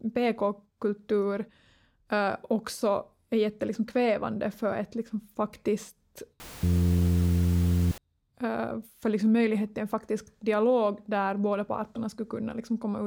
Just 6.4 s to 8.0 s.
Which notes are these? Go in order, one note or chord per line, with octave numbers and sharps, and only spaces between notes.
F2